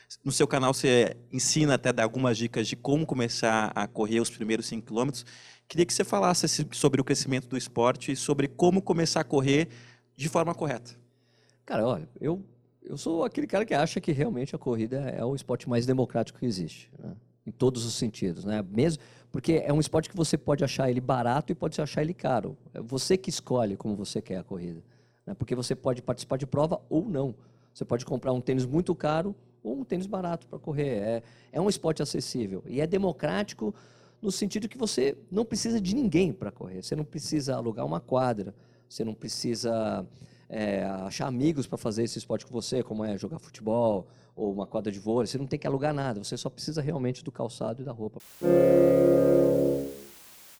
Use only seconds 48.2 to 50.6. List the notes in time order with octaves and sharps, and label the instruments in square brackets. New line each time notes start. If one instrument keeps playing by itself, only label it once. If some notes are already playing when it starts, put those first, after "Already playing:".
[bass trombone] C#2 [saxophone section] F3